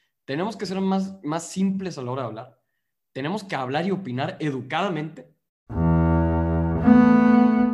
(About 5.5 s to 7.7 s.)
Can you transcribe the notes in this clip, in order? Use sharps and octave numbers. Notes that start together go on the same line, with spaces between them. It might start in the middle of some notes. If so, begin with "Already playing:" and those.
E2
A3 B3